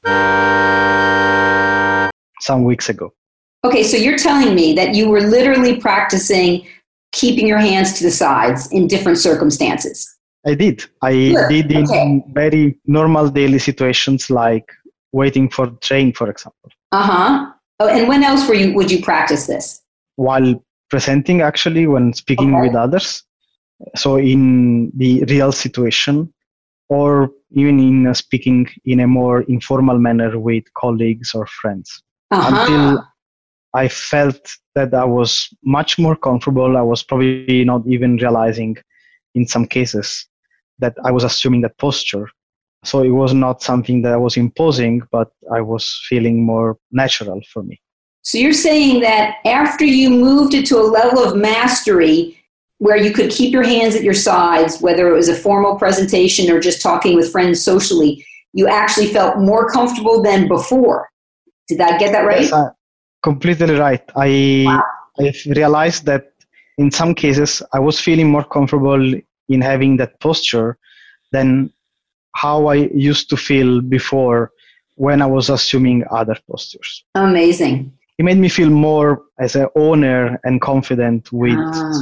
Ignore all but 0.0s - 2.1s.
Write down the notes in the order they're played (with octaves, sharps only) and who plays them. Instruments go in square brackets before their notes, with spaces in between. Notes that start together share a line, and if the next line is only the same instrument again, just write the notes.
[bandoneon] G2 A#4 G6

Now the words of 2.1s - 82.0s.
some weeks ago. Okay, so you're telling me that you were literally practicing keeping your hands to the sides in different circumstances. I did. I sure. did in okay. very normal daily situations like waiting for the train, for example. Uh huh. Oh, and when else were you would you practice this? While presenting actually when speaking okay. with others so in the real situation or even in uh, speaking in a more informal manner with colleagues or friends uh-huh. until i felt that i was much more comfortable i was probably not even realizing in some cases that i was assuming that posture so it was not something that i was imposing but i was feeling more natural for me so you're saying that after you moved it to a level of mastery where you could keep your hands at your sides, whether it was a formal presentation or just talking with friends socially, you actually felt more comfortable than before. Did I get that right? Yes, uh, completely right. I wow. I realized that in some cases I was feeling more comfortable in having that posture than how I used to feel before when I was assuming other postures. Amazing it made me feel more as an owner and confident with ah.